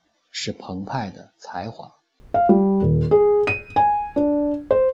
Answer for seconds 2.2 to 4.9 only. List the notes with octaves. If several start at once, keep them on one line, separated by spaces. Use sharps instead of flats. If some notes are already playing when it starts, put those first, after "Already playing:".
F5
G3
D#1
G#4
D#7
G#5
D4
C5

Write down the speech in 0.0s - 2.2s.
使澎湃的才华